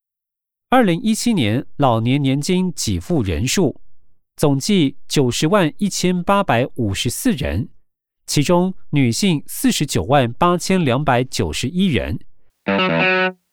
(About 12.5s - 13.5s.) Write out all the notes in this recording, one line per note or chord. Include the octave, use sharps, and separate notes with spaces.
G2
F#3
E2
F#3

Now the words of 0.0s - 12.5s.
二零一七年老年年金给付人数总计九十万一千八百五十四人，其中女性四十九万八千两百九十一人，